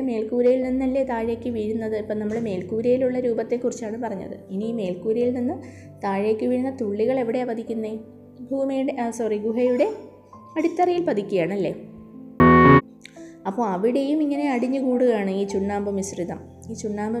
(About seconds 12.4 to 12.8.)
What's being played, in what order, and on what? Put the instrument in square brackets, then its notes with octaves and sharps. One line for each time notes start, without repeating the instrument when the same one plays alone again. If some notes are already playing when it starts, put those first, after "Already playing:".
Already playing: [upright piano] E2 [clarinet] F#4
[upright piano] C#3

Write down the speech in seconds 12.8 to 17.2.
അപ്പോൾ അവിടെയും ഇങ്ങനെ അടിഞ്ഞു കൂടുകയാണ് ഈ ചുണ്ണാമ്പ് മിശ്രിതം. ഈ ചുണ്ണാമ്പ്